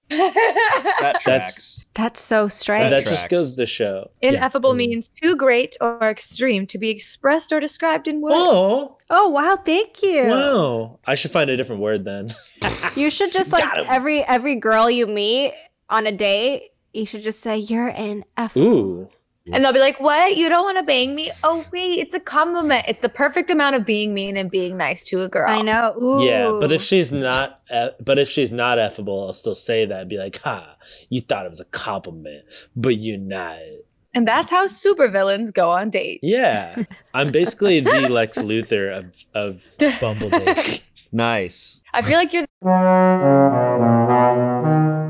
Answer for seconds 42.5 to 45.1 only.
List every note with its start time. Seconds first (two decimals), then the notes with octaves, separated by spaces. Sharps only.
42.64 F#3
43.21 C#3
43.50 B2
43.78 A#2
44.06 B2
44.34 B2
44.62 D#3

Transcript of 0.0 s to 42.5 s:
that That's- That's so strange. that tracks. just goes to show. Ineffable Yeah. Mm. means too great or extreme to be expressed or described in words. Oh, oh wow, thank you. wow! I should find a different word then. You should just like every every girl you meet on a date, you should just say you're ineffable. Ooh, And they'll be like, What? You don't want to bang me? Oh, wait, it's a compliment. It's the perfect amount of being mean and being nice to a girl. I know. Ooh. yeah. But if she's not, but if she's not effable, I'll still say that. And be like, ha! You thought it was a compliment, but you're not. And that's how supervillains go on dates. Yeah, I'm basically the Lex Luthor of of Bumblebee. Nice. I feel like you're